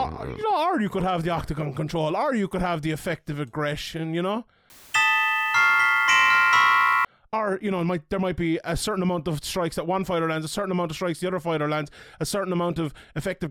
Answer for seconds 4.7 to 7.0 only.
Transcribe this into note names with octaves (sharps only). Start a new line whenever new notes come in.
A5 D#6 A6 B6 E7 G7
A#5 C#6 F6 C7
B6 G7
C6 A#6 B6 D7 E7
F6
B5 C#6 E6 B6